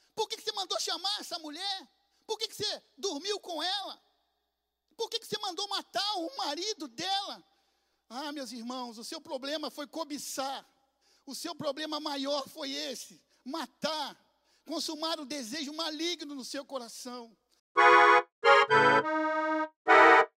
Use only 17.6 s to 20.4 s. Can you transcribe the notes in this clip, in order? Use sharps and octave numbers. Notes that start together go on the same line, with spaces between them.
F4 G#4 B4 C#6
G#4 A#4 C#5 C6 F6
A2 C#3 A4 B4 G6
D#4
E4 G4 A4 A#4 D#5 F#5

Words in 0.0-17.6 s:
Por que, que você mandou chamar essa mulher? Por que, que você dormiu com ela? Por que, que você mandou matar o marido dela? Ah, meus irmãos, o seu problema foi cobiçar. O seu problema maior foi esse: matar, consumar o desejo maligno no seu coração.